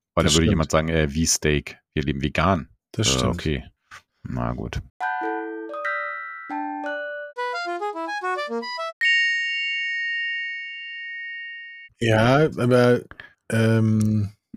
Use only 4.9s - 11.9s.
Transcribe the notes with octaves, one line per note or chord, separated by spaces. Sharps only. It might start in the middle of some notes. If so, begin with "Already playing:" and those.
F#5 A5 B5 F#6 G6
E4 A4 G6
D5 D#6
E6 F6 G6 A#6 B6
D4 G5 A5
D5 F#6
B4
F5
F4
G#4
E4
G#5
F#4
D5
A#3
B5
E5
A#6 C#7 F7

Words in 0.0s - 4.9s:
Weil da würde jemand sagen, äh, wie Steak, wir leben vegan. Das Äh, stimmt. okay. Na gut.